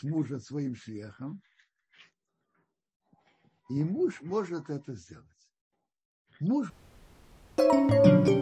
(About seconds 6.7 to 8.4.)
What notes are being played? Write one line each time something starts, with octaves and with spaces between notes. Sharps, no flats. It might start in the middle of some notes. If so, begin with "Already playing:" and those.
D#4 C5 C#5 E5
C#4 A#5
A2 C#5
B2 D3 F3 F#3 D4
C#4 D4 G4